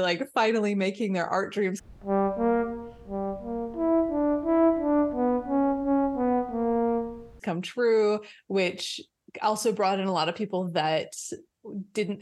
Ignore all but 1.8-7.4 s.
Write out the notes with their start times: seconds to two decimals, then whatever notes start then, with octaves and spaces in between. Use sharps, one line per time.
2.04 G3
2.38 A#3
3.08 G3
3.42 A#3
3.77 E4
4.10 D4
4.45 E4
4.79 D4
5.14 B3
5.48 C#4
5.82 C#4
6.17 B3
6.51 A#3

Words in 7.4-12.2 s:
come true, which also brought in a lot of people that didn't